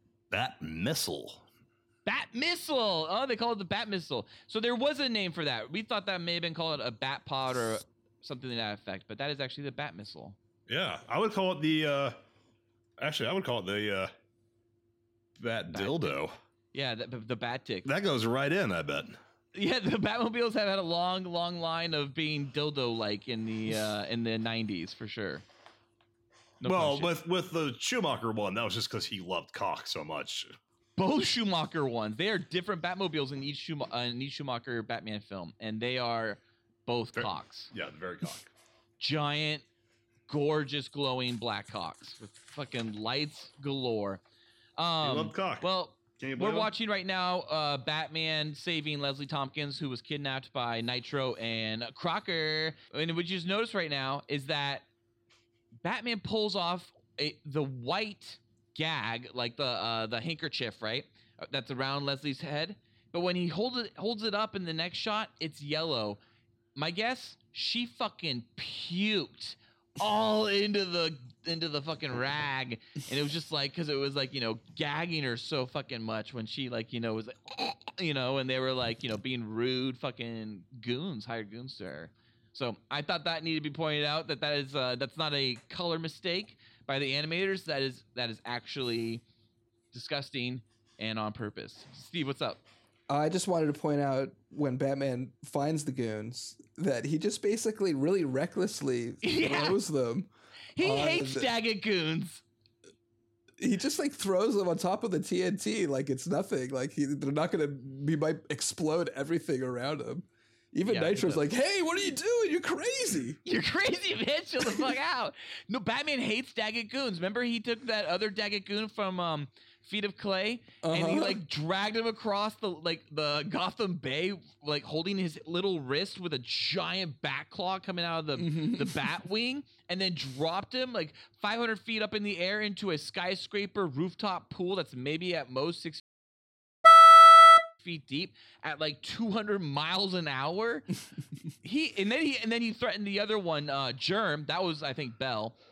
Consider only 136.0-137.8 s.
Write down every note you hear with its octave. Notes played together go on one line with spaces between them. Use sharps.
E5